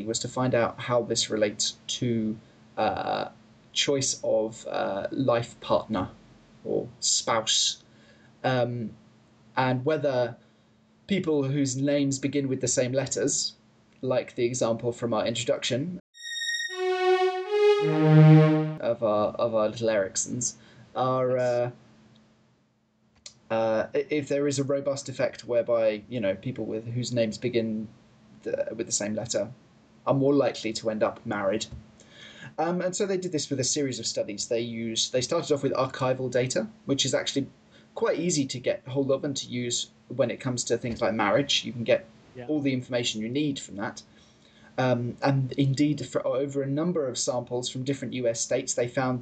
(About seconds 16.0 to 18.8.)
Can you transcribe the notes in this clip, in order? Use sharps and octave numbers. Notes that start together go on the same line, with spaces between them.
A#6
F#4
G#4
D#3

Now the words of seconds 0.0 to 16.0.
was to find out how this relates to uh, choice of uh, life partner or spouse, um, and whether people whose names begin with the same letters, like the example from our introduction